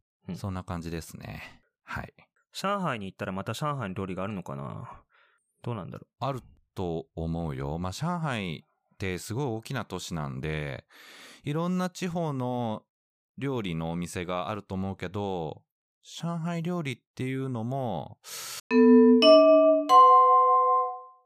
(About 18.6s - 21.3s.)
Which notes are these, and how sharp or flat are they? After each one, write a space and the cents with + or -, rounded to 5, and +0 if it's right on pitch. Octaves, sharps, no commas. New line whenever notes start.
B3 +0 A4 +20
D4 +0 D#5 +40
B4 +25 F#5 +0 C6 +0